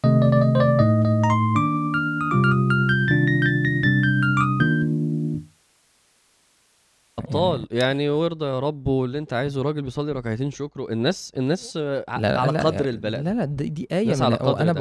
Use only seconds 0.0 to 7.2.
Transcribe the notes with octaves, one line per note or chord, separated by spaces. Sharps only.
C3 D#3 A3 D#5
D5
D5
D#5
C5
D5
A2 A3 D#4 D#5
D#5
A#5
C6
D#3 A#3 D4 D6
F6
D#6
C3 G3 C4 F4 D6
F6
D#6
F6
G6
C3 D#3 G3 D4 F4 A6
A#6
G6
A6
A#6
C3 G3 D4 A6
G6
F6
D6
D#6
D#3 A#3 D4 F4 G6